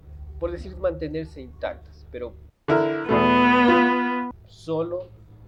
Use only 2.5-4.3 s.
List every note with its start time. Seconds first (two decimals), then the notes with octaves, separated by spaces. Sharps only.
2.68 D3 E4 A#4
3.09 E2 B2 A3 B3
3.68 F4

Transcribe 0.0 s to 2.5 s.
por decir, mantenerse intactas, pero